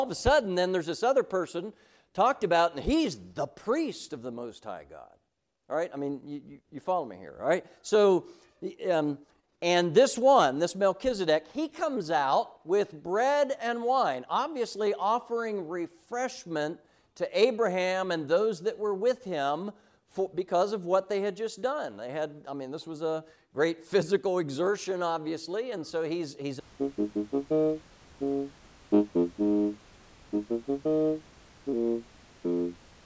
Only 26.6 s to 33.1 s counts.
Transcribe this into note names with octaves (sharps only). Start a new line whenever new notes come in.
C#3
G#2
G#2
C#3
D#3
C#3
G#2
F2
G#2
G#2
A#2
C#3
D#3
C#3
A#2
F2